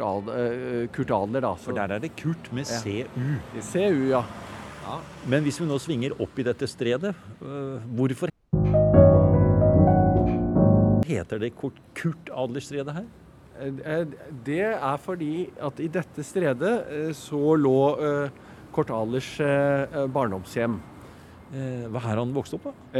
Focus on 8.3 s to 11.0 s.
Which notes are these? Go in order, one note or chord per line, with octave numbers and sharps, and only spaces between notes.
G#1
D#5
F#2 D#3 F#3 C#5
B4
G#1 B4
D#5
F#2 D#3 F#3
F#5
A#1
G#2 D#3 F#3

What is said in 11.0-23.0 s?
heter det Kurt Adlerstredet her? Eh, Det er fordi at i dette stredet eh, så lå Kurt Adlers eh, barndomshjem. Eh, hva her han vokste opp, da?